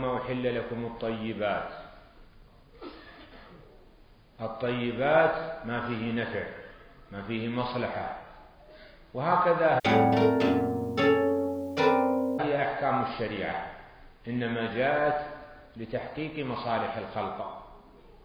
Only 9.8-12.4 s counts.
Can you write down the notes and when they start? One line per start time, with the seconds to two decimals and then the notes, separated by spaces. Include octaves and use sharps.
9.84 F2 A2 G3 G#4 F#5
10.12 A3 A#4
10.40 F#2 A#2
10.97 C#4 G#4 A4
11.77 C4 A#4 B4 D5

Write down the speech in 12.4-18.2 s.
هي أحكام الشريعة إنما جاءت لتحقيق مصالح الخلق.